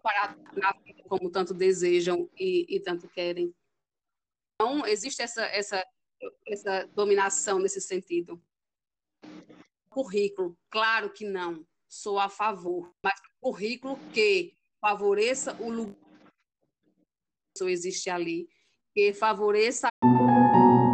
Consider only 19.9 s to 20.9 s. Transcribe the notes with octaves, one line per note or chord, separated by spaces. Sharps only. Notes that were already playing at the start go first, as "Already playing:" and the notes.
B2 A5
B3 A5
G#5
B3
A5
F#3 A#5
B2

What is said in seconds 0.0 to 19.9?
para a vida como tanto desejam e, e tanto querem. Então, existe essa, essa, essa dominação nesse sentido. Currículo, claro que não, sou a favor, mas currículo que favoreça o lugar que existe ali, que favoreça